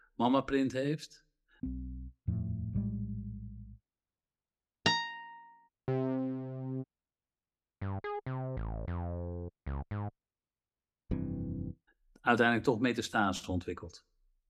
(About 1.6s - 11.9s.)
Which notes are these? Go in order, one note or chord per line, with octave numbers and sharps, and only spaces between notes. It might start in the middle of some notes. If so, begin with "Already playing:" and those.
B1 C4
D#1 F2 A2 F3
A#1 A2 G3 G#3
A#5
C3
G2
G#4
C3
A1
F2
C#2
G#2
F1 G2 E3 C4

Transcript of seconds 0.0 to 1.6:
mammaprint heeft,